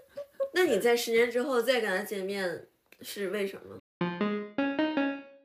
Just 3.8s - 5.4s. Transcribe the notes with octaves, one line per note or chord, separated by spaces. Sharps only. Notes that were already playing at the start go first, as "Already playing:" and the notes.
F3
G#3
C#4
D#4
C#4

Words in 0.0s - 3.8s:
那你在十年之后再跟他见面是为什么？